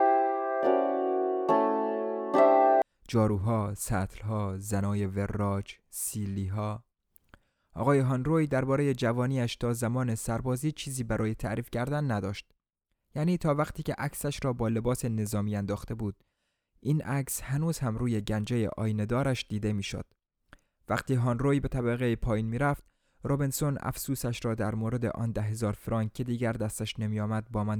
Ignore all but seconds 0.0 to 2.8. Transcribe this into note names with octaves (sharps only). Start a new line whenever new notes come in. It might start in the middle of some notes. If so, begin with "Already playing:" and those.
Already playing: E4 G4 C5
C#4 F#4 A#4 D5
A3 C#4 E4 A4
D4 G4 C5 E5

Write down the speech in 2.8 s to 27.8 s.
جاروها، سطلها، زنای وراج، سیلیها. آقای هانروی درباره جوانیش تا زمان سربازی چیزی برای تعریف کردن نداشت. یعنی تا وقتی که عکسش را با لباس نظامی انداخته بود. این عکس هنوز هم روی گنجه آیندارش دیده می‌شد. وقتی هانروی به طبقه پایین می‌رفت روبنسون افسوسش را در مورد آن ده هزار فرانک که دیگر دستش نمیآمد با من